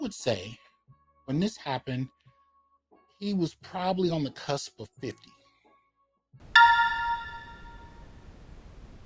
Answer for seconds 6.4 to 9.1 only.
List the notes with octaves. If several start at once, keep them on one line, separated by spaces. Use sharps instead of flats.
A#5 F6 A6